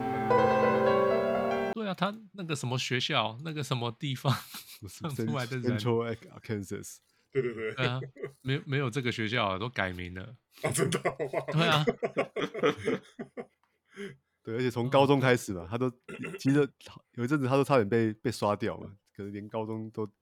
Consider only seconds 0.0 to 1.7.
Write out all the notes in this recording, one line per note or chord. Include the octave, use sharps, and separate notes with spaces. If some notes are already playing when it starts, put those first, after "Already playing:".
Already playing: A2 C3
A2
B4
A2 C5
C5
G3 B4
C5
G3 C#5
A#3 E5
G3 F5
G5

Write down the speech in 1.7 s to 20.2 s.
对啊，他那个什么学校，那个什么地方 上出来的人，Central Arkansas，对对对，对啊，没有没有这个学校啊都改名了，哦、真的，对啊，对，而且从高中开始嘛，他都其实有一阵子他都差点被被刷掉了，可能连高中都